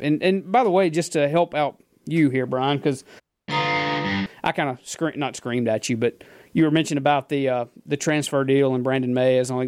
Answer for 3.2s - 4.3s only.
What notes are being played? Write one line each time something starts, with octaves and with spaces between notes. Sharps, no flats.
D3 F4 B4 A#5 D#6
G2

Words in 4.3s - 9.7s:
I kind of not screamed at you, but you were mentioning about the uh, the transfer deal and Brandon Maye as the only